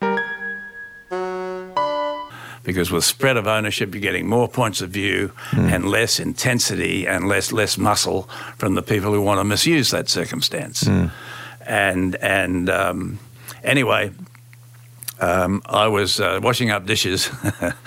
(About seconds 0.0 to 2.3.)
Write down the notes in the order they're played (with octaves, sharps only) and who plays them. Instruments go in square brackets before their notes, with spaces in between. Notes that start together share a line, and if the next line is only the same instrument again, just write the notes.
[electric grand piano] G3 A#4
G#6
[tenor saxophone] F#3
[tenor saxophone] D4 [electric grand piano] B5